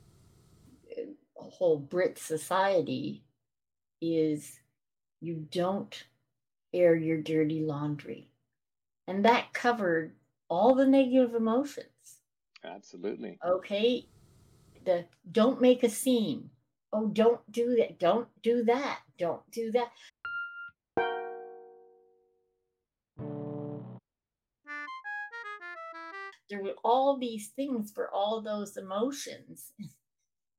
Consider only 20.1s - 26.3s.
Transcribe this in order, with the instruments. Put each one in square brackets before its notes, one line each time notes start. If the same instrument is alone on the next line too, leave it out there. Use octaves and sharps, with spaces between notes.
[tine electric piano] F6
[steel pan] F#4 A#4 F5 G5
[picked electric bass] B2 F#3 A3 [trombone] D3
[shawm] D4
C6
G#5
A#4
G#4
F4
E5
E4
G4